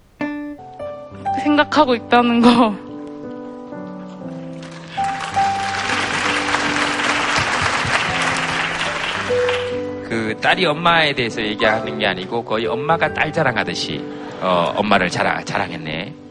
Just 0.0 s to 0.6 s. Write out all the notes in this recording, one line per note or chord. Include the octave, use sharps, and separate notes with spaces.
D4